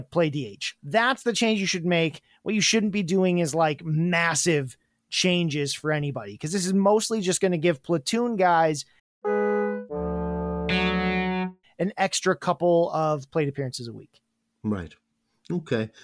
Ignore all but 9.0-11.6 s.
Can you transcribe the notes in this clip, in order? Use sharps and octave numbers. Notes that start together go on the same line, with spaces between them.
G#3 G#4 B4
D2 D3 F3
F#3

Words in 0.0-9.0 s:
play DH. That's the change you should make what you shouldn't be doing is like massive changes for anybody because this is mostly just going to give platoon guys